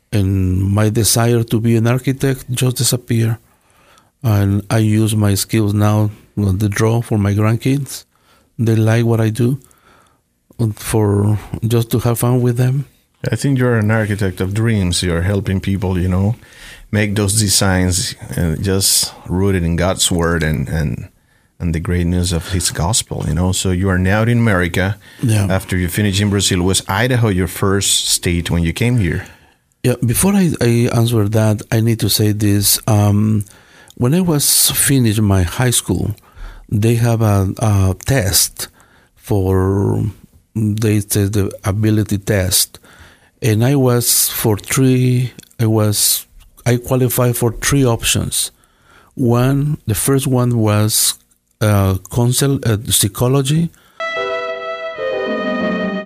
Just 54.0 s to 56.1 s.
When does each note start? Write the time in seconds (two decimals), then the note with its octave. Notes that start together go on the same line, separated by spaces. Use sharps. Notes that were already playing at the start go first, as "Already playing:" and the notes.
Already playing: E5
54.16 G4 B4
54.57 E5
54.98 A4 C5 D#5
55.12 G4 B4
55.26 A3 C4
55.40 G3 B3
55.61 F#3 A3
55.81 G3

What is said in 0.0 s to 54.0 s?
and my desire to be an architect just disappeared. And I use my skills now to draw for my grandkids. They like what I do, for just to have fun with them. I think you're an architect of dreams. You're helping people, you know, make those designs uh, just rooted in God's word and and and the great news of His gospel. You know, so you are now in America. Yeah. After you finish in Brazil, was Idaho your first state when you came here? Yeah, before I, I answer that, I need to say this. Um, when I was finished my high school, they have a, a test for they say the ability test, and I was for three. I was I qualified for three options. One, the first one was uh, counsel uh, psychology.